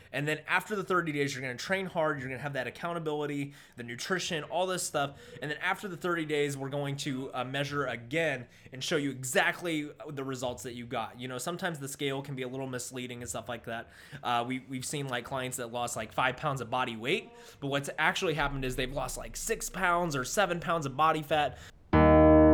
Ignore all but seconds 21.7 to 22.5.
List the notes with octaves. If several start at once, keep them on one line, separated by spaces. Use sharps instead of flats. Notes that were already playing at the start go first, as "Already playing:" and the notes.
D#2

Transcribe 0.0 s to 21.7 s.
And then after the 30 days, you're going to train hard. You're going to have that accountability, the nutrition, all this stuff. And then after the 30 days, we're going to uh, measure again and show you exactly the results that you got. You know, sometimes the scale can be a little misleading and stuff like that. Uh, we, we've seen like clients that lost like five pounds of body weight, but what's actually happened is they've lost like six pounds or seven pounds of body fat,